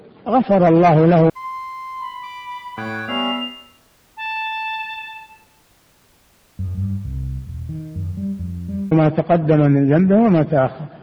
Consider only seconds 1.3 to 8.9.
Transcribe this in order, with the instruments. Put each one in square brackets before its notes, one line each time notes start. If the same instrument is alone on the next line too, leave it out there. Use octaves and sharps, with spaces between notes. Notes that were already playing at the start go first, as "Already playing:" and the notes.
[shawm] C6
[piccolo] B5
[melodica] D6
[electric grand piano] A2 [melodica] C#5 G5 D6 [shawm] F#5
[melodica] G3 C#4 F5 [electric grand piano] B3 [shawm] E5 [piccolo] F7
[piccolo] A5
[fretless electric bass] F#2
G2
C2
E1
D#3
F#2
G3
F2
G3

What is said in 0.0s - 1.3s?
غفر الله له